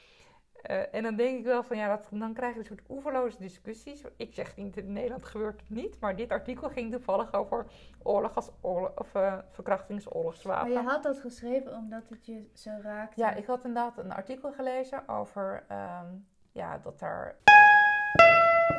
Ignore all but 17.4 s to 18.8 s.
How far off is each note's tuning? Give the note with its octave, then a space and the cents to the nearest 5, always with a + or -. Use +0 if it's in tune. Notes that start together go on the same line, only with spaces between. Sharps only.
G#5 +0
E5 +30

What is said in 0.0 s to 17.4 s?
uh, en dan denk ik wel van ja, dat, dan krijg je een soort oeverloze discussies. Ik zeg niet, in Nederland gebeurt het niet, maar dit artikel ging toevallig over oorlog als oorlog, of uh, verkrachtingsoorlogswapen. Maar je had dat geschreven omdat het je zo raakte? Ja, ik had inderdaad een artikel gelezen over um, ja, dat er.